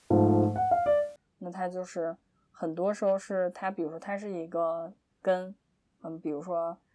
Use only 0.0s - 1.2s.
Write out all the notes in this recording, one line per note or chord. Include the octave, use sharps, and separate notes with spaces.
G#2 F3 A3
F#5
F5
D5